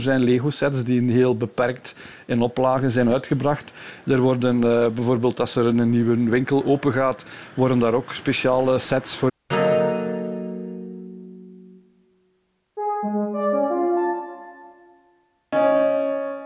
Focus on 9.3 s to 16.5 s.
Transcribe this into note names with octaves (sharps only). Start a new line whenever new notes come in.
F#3 A#3 D#4 A4 D#5
G#4
G#3
D5
C#4
F4
A5
C#4 C#5 D#5